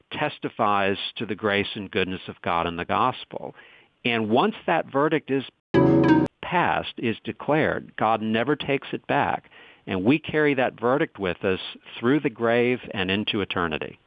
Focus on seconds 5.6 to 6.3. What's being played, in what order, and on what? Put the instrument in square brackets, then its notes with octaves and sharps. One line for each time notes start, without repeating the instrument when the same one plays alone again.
[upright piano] E2 C#3 F#3 C#4 [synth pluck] E4
[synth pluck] E4
D#4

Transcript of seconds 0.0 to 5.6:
testifies to the grace and goodness of God in the gospel. And once that verdict is